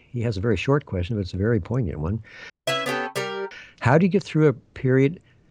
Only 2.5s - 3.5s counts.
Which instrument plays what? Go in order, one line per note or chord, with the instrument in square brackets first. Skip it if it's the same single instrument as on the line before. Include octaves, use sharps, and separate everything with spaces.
[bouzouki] C#4 E4 B4 E5
B3 C#4 G4 A4
G3 G4 A#4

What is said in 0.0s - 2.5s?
He has a very short question, but it's a very poignant one.